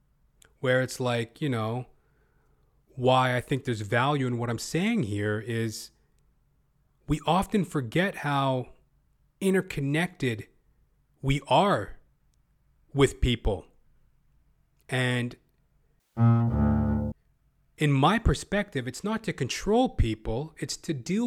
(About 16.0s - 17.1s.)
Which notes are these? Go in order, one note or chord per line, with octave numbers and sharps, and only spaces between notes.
A#2
D2 G#2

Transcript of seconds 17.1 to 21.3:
in my perspective, it's not to control people, it's to deal